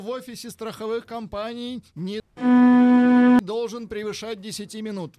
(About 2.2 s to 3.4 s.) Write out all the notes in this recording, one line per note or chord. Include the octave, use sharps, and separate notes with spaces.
B3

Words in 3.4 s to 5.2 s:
должен превышать 10 минут,